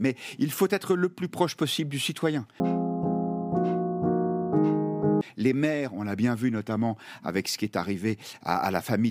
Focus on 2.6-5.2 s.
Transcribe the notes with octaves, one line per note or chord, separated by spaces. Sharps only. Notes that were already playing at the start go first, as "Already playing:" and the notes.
Already playing: F3 G#3 C4
F3 G#3 C4
F3 A#3 D#4 F#4
F3 A#3 D#4 F#4
D#3 G#3 D#4
D#3 G#3 D#4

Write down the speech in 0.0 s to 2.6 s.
Mais il faut être le plus proche possible du citoyen.